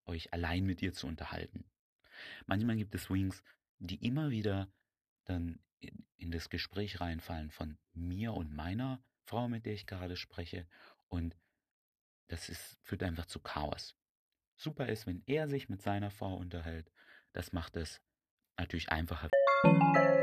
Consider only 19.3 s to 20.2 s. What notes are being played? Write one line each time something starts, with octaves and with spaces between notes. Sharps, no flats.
C#5
C#6 F6 C7
D#3 F3 C#4 D#7
G#5
C5 C#5 E6 B6